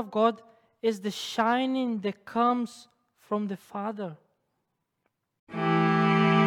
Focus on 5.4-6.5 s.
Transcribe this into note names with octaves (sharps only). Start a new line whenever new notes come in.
E3 A3 E4 G4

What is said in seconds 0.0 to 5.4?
of God, is the shining that comes from the Father.